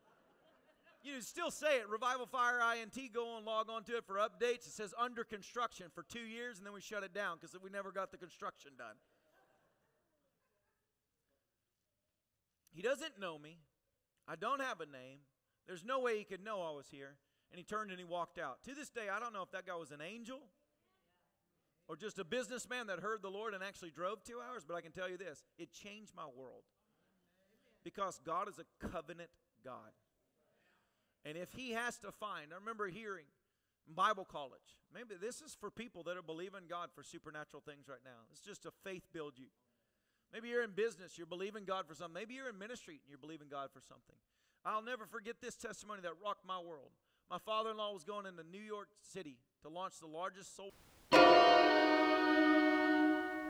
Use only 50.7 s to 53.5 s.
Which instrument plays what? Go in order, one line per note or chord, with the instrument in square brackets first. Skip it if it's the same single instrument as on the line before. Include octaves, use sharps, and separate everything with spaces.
[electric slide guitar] D#4 [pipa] F4 B4 C5 [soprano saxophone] F#4 [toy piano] G#4 E5 B5